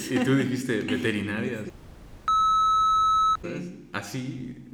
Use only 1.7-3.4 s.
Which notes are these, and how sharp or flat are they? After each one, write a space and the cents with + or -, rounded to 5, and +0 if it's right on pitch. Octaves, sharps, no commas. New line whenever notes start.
E6 -30